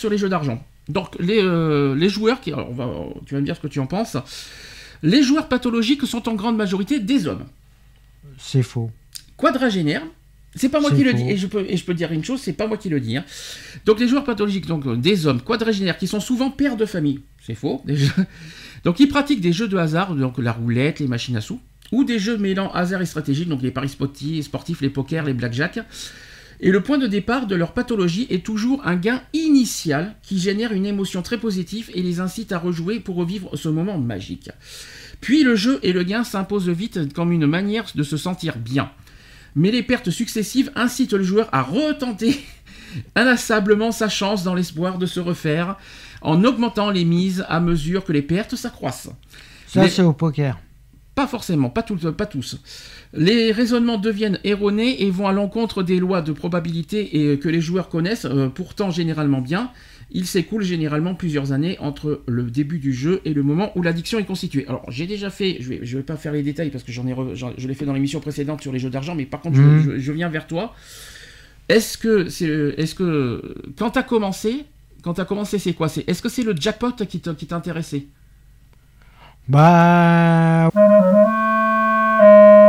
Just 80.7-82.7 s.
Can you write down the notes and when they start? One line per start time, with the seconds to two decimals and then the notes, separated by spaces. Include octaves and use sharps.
80.75 G#3
80.87 G#3
80.99 F#3
81.12 G#3
81.24 A3
82.20 G#3